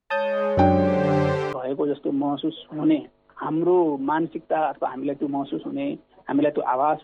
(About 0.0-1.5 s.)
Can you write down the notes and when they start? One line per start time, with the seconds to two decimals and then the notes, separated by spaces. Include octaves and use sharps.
0.10 G#3 C#5 A5 D#6 G6
0.57 F#2 D3 D4 G4 C5 G5